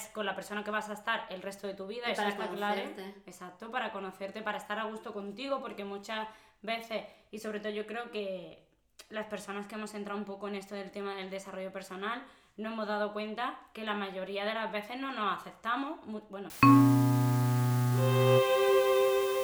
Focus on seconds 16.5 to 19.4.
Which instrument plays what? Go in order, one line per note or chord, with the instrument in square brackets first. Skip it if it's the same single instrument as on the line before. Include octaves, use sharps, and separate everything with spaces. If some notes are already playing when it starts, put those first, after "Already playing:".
[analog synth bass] B2 [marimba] C#4
[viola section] G4 C5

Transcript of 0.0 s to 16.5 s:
es con la persona que vas a estar el resto de tu vida, eso está claro. Exacto, para conocerte, para estar a gusto contigo, porque muchas veces, y sobre todo yo creo que las personas que hemos entrado un poco en esto del tema del desarrollo personal, no hemos dado cuenta que la mayoría de las veces no nos aceptamos, bueno,